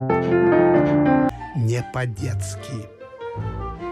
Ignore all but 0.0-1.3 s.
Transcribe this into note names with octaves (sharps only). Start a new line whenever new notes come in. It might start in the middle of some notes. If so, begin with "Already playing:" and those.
Already playing: C3
F2 A4
F3 F4
F3 F4
D#4
F2
D2 D4
D3
C4